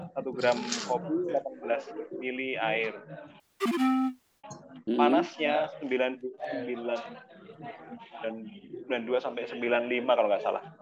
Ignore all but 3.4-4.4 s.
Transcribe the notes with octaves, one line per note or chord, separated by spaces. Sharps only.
G4
A#3
F4
C4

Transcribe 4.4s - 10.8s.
Hmm. Panasnya 99 dan 92 sampai 95 kalau nggak salah.